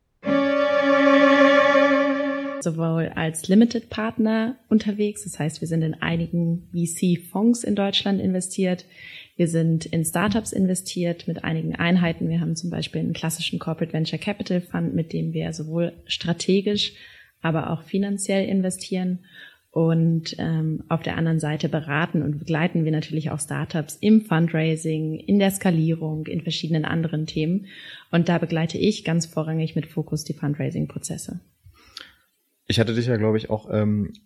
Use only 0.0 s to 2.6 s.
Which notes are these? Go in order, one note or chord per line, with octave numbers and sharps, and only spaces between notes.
C#4 D5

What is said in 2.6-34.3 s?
sowohl als Limited Partner unterwegs, das heißt, wir sind in einigen VC-Fonds in Deutschland investiert. Wir sind in Startups investiert mit einigen Einheiten. Wir haben zum Beispiel einen klassischen Corporate Venture Capital Fund, mit dem wir sowohl strategisch, aber auch finanziell investieren. Und ähm, auf der anderen Seite beraten und begleiten wir natürlich auch Startups im Fundraising, in der Skalierung, in verschiedenen anderen Themen. Und da begleite ich ganz vorrangig mit Fokus die Fundraising-Prozesse. Ich hatte dich ja, glaube ich, auch ähm,